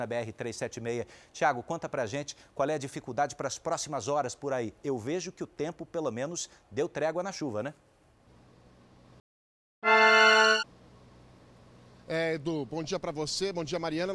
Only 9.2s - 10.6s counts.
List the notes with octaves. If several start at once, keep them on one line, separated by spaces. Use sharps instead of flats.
A3 F5 A5 F6 F#6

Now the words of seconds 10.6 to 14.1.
É, Edu, bom dia para você, bom dia Mariana.